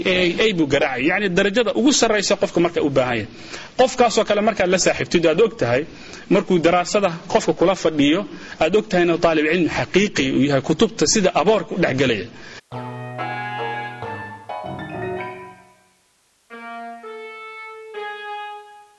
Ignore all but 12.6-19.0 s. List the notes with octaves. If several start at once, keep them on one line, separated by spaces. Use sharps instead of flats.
B2 G3 B3 A4 D#5
G#3 E4 G4 F#5 G#5
E4 A#4 D5
G#2 A#3 C#4 D4 A5
C#5 D#5 F#5 G#5 B5
C2 F#2 C#3 F#5
D#3 A6
A#1 F#3 D#5 F5 D#7
F#1 F#3 D#5 F5 A#6
F#5 B5 G6 C#7 D7
A#3
A4
G#4